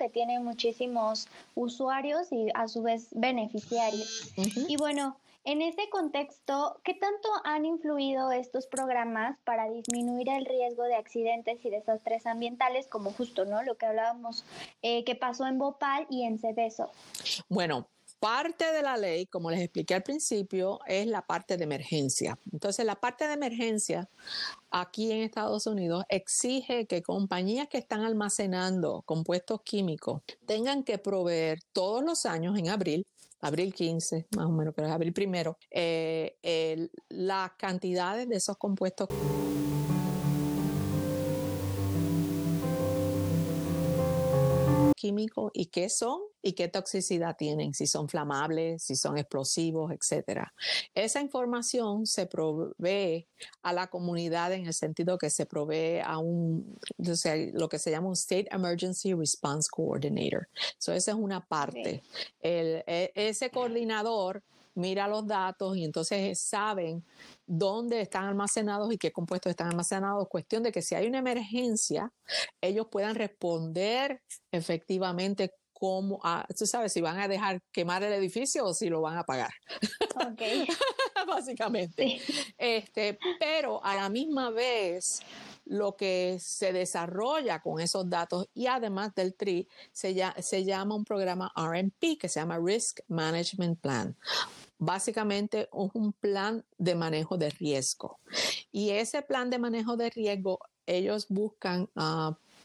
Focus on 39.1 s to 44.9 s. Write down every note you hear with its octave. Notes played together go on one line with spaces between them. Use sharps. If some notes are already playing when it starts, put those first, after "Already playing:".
Already playing: C#2 G3
D3
D2
D2
D3
D3 F#3
D2
D3 F#3
D2
D#3 G3
G2
D#3 C4
G2
D#3 B3
G2
G2
G2
E3
E3
E3
E3
E3 C4
G2
G2
G2
E3
E3
F2
C#3
F2 C4
F2
C#3 C#4
F2
C3 D4